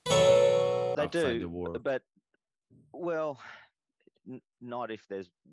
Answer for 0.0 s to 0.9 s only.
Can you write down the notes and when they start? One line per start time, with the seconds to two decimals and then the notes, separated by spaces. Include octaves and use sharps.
0.06 B4
0.10 B2 F#3 A4 C#5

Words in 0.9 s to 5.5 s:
they Outside do the work. but well n- not if there's